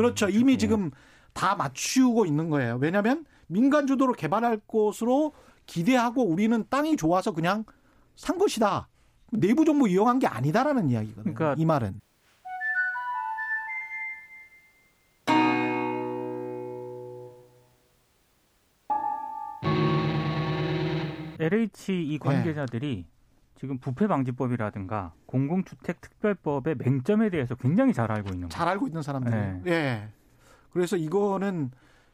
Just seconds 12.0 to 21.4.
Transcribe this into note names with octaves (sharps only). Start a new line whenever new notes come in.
F#5
A6
F#6
B5
A5
A6
A5
C7
B2 D#4
G#5 A5 D6
A1 D2 D#3 E3 C#6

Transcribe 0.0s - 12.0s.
그렇죠. 이미 지금 다 맞추고 있는 거예요. 왜냐하면 민간 주도로 개발할 것으로 기대하고 우리는 땅이 좋아서 그냥 산 것이다. 내부 정보 이용한 게 아니다라는 이야기거든요. 그러니까 이 말은.